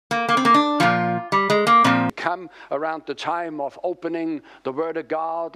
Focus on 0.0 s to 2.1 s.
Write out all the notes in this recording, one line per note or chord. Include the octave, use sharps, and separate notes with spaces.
A#3
A#3
C4
A#3
D4
A#2 F3 F4
G3
G#3
A#3
A#2 F3 C4